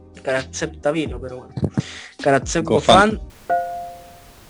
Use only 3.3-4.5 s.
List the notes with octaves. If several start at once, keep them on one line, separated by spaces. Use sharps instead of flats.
C5 F5